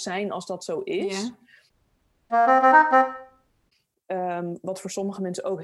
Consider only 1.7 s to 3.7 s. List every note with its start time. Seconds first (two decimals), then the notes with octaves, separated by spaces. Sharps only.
2.32 A#3
2.47 C4
2.62 C4
2.72 D#4
2.92 C4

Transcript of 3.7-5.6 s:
Ehm, wat voor sommige mensen ook